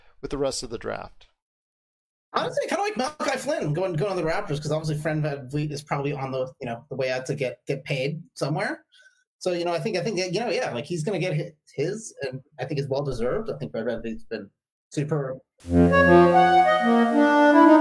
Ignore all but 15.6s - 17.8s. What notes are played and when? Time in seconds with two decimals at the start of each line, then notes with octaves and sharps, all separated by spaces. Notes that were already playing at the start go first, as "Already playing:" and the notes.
15.66 F2
15.91 C#5
16.04 F3
16.34 F#5
16.66 D#5
16.82 A#3
17.13 D4
17.52 E4
17.65 D#4